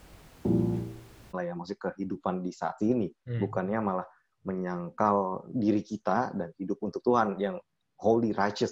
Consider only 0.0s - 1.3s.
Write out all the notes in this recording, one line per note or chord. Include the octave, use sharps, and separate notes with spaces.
C2 A#2 F3